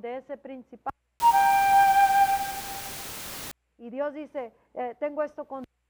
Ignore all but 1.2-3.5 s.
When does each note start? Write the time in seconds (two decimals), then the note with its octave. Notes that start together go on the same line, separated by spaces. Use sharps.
1.21 A#5
1.32 G5